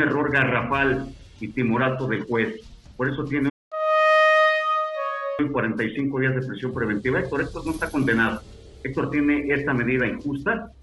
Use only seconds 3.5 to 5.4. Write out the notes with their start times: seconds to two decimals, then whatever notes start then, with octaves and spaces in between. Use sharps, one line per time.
3.74 D#5
4.97 C#5